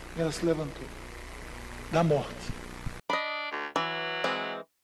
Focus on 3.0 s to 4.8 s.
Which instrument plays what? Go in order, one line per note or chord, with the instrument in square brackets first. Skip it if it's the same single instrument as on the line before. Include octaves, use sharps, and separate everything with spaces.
[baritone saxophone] D4 [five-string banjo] D#5 B5
[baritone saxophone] D2
[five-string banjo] E3 [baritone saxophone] F#3
[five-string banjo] E3 G#3 C4